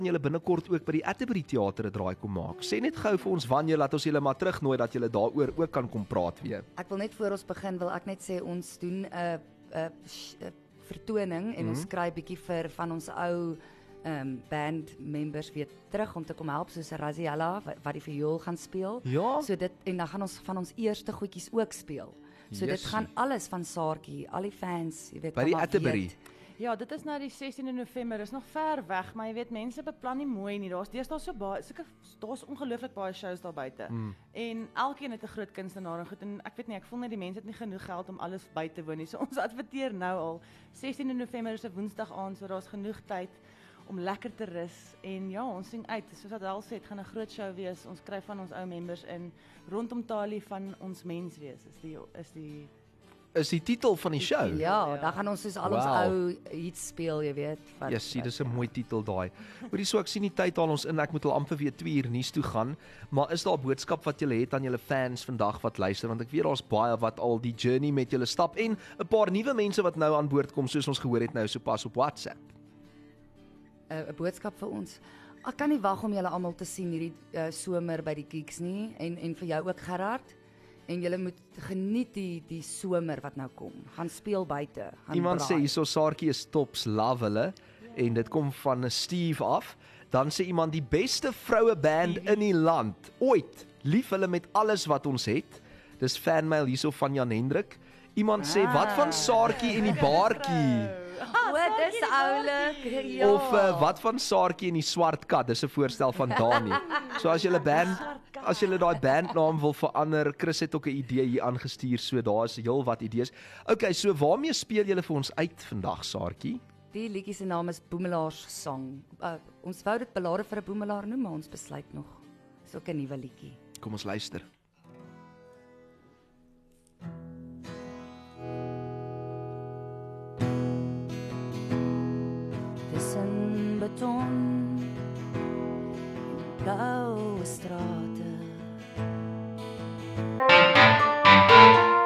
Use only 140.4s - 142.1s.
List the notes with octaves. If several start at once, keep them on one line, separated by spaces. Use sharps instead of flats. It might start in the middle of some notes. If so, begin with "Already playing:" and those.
Already playing: C4
F3 D4
A2 D4
D5
G2 D5
A2 A#4
F4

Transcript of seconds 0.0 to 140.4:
julle binnekort ook by die Atterbury Theater 'n draai kom maak. Sê net gou vir ons wanneer laat ons julle maar terugnooi dat julle daaroor ook kan kom praat weer. Ek wil net voor ons begin wil ek net sê ons doen 'n 'n 'n vertoning en ons kry bietjie vir van ons ou ehm um, band members weer terug om te kom help soos Raziella wat, wat die viool gaan speel. Ja? So dit en dan gaan ons van ons eerste goedjies ook speel. So dit Jessie. gaan alles van Saartjie, al die fans, jy weet, By die Atterbury. Ja, dit is nou die 16de November. Dis nog ver weg, maar jy weet mense beplan nie mooi nie. Daar's deesdae so baie, sulke daar's ongelooflik baie shows daar buite. Mm. En elkeen het 'n groot kunstenaar en goed en ek weet nie, ek voel net die mense het nie genoeg geld om alles by te woon nie. So ons adverteer nou al 16de November is 'n Woensdag aand, so daar's genoeg tyd om lekker te rus en ja, ons sien uit. Soos wat Hel sê, dit gaan 'n groot show wees. Ons kry van ons ou members in rondom Talie van ons mens wees. Is die is die Is die titel van die show? Ja, Ja. dan gaan ons soos al ons Wow. ou hits speel, jy weet. wat- Ja, sien, dis 'n mooi titel daai. Hoorie so ek sien die tyd haal ons in. Ek moet al amper weer 2 uur nuus toe gaan. Maar is daar 'n boodskap wat jy het aan julle fans vandag wat luister want ek weet daar's baie wat al die journey met julle stap en 'n paar nuwe mense wat nou aan boord kom soos ons gehoor het nou sopas op WhatsApp. 'n 'n boodskap vir ons. Ek kan nie wag om julle almal te sien hierdie uh, somer by die Geeks nie en en vir jou ook Gerard. En julle moet geniet die die somer wat nou kom. Gaan speel buite. Gaan Iemand sê braai. hierso Saartjie is tops, love hulle en dit kom van 'n Steve af. Dan sê iemand die beste vroue band in die land ooit. Lief hulle met alles wat ons het. Dis fanmail hierso van Jan Hendrik. Iemand sê wat van Saartjie en die baartjie? O, dis oulik. Ja. Of uh, wat van Saartjie en die swart kat? Dis 'n voorstel van Dani. So as jy 'n band as jy daai bandnaam wil verander, Chris het ook 'n idee hier aangestuur, so daar's heelwat idees. Okay, so waarmee speel julle vir ons uit vandag, Saartjie? Die liedjie se naam is Boemelaars Sang. Uh, ons wou dit belade vir 'n boemelaar noem, maar ons besluit nog. Dis ook 'n nuwe liedjie. Kom ons luister. Tussen beton blou strate